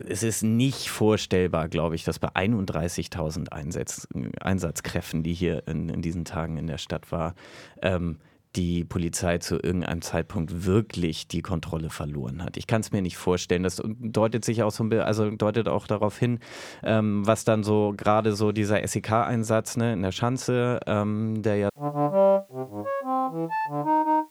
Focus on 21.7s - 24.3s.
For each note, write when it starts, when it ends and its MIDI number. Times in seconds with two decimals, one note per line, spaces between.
21.78 21.87 50
21.91 22.06 50
22.10 22.36 55
22.52 22.62 48
22.67 22.80 44
22.85 23.00 73
23.03 23.26 60
23.28 23.45 52
23.51 23.65 81
23.67 23.81 50
23.85 24.02 63
24.05 24.19 63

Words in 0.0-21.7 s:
Es ist nicht vorstellbar, glaube ich, dass bei 31.000 Einsatz, Einsatzkräften, die hier in, in, diesen Tagen in der Stadt war, ähm, die Polizei zu irgendeinem Zeitpunkt wirklich die Kontrolle verloren hat. Ich kann es mir nicht vorstellen. Das deutet sich auch so ein also deutet auch darauf hin, ähm, was dann so gerade so dieser SEK-Einsatz ne, in der Schanze, ähm, der ja